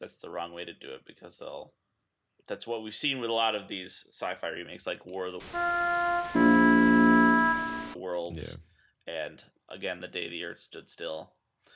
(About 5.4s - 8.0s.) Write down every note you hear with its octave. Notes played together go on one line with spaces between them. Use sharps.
F4
A#1 E4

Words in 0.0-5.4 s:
That's the wrong way to do it because they'll. That's what we've seen with a lot of these sci-fi remakes, like War of the